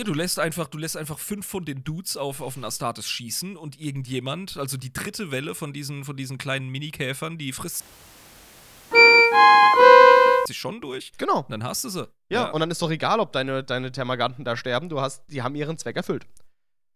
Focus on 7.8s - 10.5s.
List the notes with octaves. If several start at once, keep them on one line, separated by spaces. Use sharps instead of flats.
A#4 D7
G#5 C6
B4 C5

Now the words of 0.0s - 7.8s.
Nee, du lässt einfach, du lässt einfach fünf von den Dudes auf, auf einen Astartes schießen und irgendjemand, also die dritte Welle von diesen, von diesen kleinen Minikäfern, die frisst